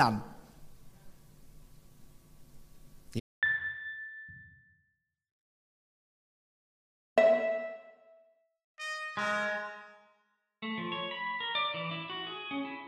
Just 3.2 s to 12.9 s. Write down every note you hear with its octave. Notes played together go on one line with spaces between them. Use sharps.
A6
E5
D#5
G#3 A#4
A3
F3
C#5
B5
A#4
D5
E3
E4
F#4
G#4
C#4
E4